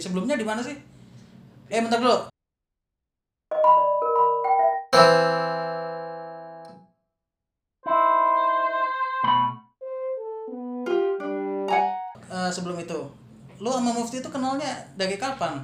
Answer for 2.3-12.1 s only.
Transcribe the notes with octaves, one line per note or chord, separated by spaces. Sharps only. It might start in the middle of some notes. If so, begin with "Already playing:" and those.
D#5
B5
D5
A#4
B5
G5
E5
E3 C4
D#4 E4 C5
B2 A3 B5
C5
A4
B3
F4 G4
G3 D4
F#5 G#5 A#5